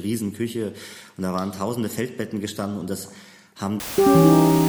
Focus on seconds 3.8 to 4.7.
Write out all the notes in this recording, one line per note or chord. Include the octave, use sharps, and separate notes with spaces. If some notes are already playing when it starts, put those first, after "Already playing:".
G4
C#4
E3
D#4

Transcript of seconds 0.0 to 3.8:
Riesenküche. Und da waren tausende Feldbetten gestanden und das haben